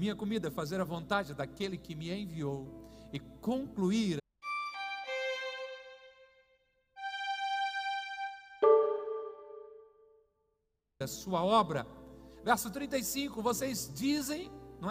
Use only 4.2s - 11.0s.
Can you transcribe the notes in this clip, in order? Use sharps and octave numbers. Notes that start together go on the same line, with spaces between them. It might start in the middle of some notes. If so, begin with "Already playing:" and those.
D6
G5
C5
G5
G#4 A4 D5 A5 D6